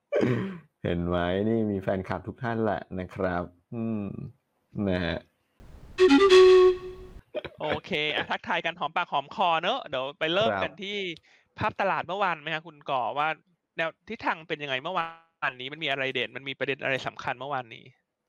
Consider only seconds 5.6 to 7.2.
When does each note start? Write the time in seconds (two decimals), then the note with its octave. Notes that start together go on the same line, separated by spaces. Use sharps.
5.99 F#4
6.09 C#4
6.19 G4
6.29 F#4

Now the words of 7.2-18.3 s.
โอเคอะทักทายกันหอมปากหอมคอเนอะเดี๋ยวไปเริ่มครับกันที่ภาพตลาดเมื่อวานไหมคะคุณก่อว่าแนวทิศทางเป็นยังไงเมื่อวานนี้มันมีอะไรเด่น มันมีประเด็นอะไรสำคัญเมื่อวานนี้